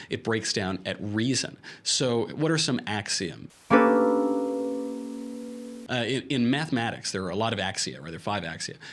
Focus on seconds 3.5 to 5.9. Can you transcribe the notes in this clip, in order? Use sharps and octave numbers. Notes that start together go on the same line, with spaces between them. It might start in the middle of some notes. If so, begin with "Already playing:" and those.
A#3 C#4 D4 G4 A4 B4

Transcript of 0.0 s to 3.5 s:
It breaks down at reason. So, what are some axiom?